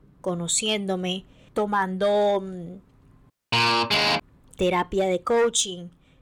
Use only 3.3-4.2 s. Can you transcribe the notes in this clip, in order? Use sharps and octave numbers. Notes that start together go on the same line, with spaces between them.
A#2
D#2 G#3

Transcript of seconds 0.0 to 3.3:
conociéndome, tomando mm,